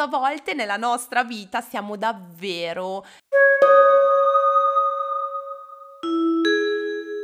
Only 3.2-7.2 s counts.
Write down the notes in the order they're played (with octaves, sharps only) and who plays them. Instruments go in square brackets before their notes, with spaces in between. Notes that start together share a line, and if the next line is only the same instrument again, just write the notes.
[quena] C#5
[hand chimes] C#5 [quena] D#6
[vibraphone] E4
G#4